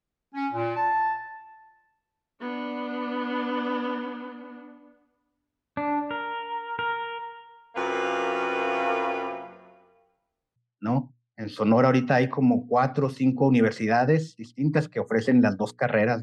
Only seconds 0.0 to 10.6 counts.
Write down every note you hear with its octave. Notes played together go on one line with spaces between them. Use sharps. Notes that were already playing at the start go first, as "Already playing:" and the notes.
C#4
A#2
A5
B3 D4
D4
A#4
A#4
F#2 C3 A#3 F4 B4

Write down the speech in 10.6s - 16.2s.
¿no? En Sonora ahorita hay como cuatro o cinco universidades distintas que ofrecen las dos carreras,